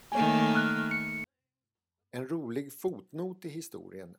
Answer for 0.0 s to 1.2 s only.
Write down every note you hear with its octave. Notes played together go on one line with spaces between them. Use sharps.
D#3 A3 A#3 C#5 G#5
F6 F#6
C#7